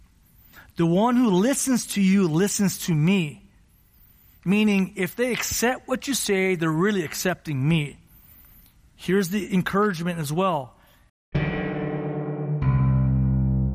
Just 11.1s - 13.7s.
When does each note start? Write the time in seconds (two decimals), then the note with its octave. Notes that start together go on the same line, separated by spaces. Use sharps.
11.35 D3 D#3 F#3
12.61 C2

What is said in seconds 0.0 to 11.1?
The one who listens to you listens to me. Meaning, if they accept what you say, they're really accepting me. Here's the encouragement as well.